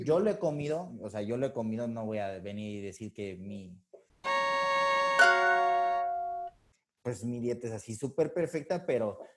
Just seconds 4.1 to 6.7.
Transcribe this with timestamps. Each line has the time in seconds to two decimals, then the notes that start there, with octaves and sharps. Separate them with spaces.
4.25 C#5 A#5
5.19 F#4 F5 F#6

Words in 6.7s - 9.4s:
pues mi dieta es así súper perfecta, pero